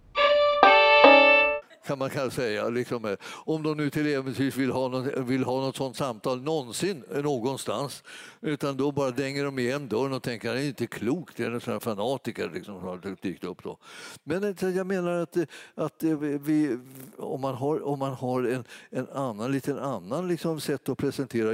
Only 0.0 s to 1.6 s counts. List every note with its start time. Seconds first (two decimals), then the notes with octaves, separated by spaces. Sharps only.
0.15 D5 D6
0.63 G4 A4 D5
1.04 C#4 D#4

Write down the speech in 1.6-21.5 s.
kan man kanske säga. Liksom, eh, om de nu till äventyrs vill ha, något, vill ha något sånt samtal någonsin eh, någonstans. Utan då bara dänger de igen dörren och tänker att det är inte klokt, det är en sån här fanatiker liksom, som har dykt upp. Då. Men eh, jag menar att, att vi, om man har, om man har en, en annan, liten annan liksom sätt att presentera